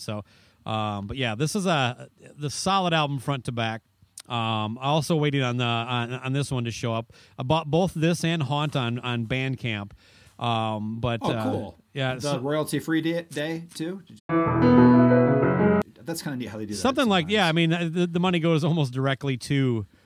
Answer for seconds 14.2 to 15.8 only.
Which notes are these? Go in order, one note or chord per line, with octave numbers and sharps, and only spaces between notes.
E3
E1
B3
B2
E4
B4
C#3
F#2
G#3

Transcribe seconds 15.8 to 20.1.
That's kind of neat how they do that. something like yeah. I mean, uh, the, the money goes almost directly to